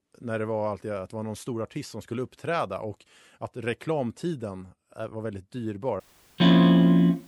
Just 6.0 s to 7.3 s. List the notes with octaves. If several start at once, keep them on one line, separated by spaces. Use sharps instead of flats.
F3 A#3 C4 C#4 E4 F4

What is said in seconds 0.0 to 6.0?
När det var alltid att det var någon stor artist som skulle uppträda och att reklamtiden Eh, var väldigt dyrbar.